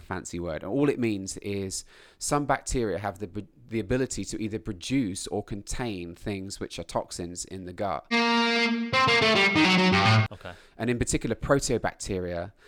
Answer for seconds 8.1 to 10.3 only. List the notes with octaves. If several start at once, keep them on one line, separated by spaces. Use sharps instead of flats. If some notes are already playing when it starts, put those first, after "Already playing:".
Already playing: A#3
C4
A#3
A3
G3
D#3
F#3
F#3
G2
A2